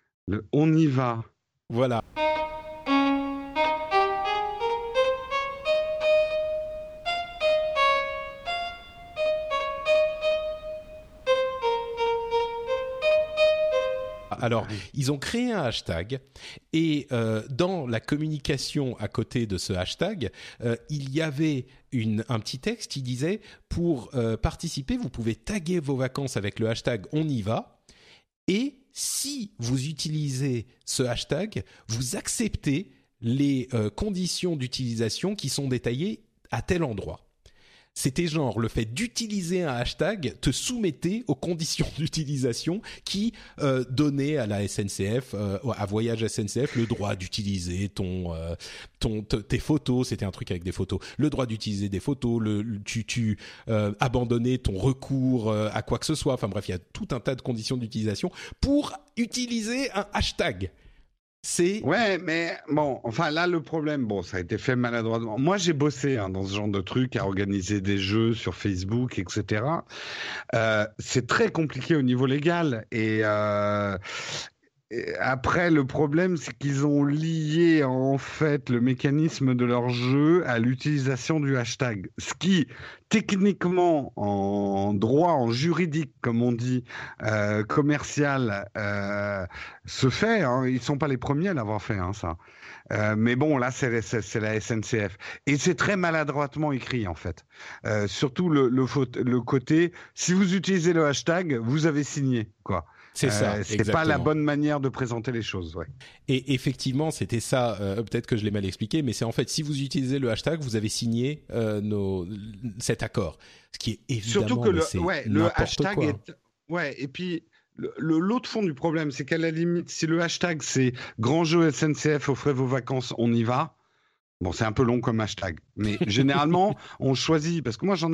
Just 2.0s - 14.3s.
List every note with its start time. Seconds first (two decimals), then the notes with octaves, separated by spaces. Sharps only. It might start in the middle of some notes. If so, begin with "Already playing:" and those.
2.16 D#4
2.86 C#4
3.56 D#4
3.91 G4
4.25 G#4
4.60 A#4
4.95 C5
5.31 C#5
5.65 D#5
6.00 D#5
7.06 F5
7.41 D#5
7.76 C#5
8.46 F5
9.16 D#5
9.51 C#5
9.86 D#5
10.22 D#5
11.27 C5
11.62 A#4
11.97 A#4
12.31 A#4
12.67 C5
13.02 D#5
13.37 D#5
13.72 C5